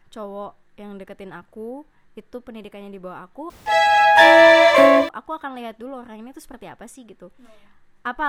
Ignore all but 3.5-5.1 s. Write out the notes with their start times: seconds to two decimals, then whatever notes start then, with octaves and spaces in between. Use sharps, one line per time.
3.68 E5 G#5
4.17 E4 D5 E5 A#5 G#6 A6
4.74 C#4 C5 C#5 E5 C6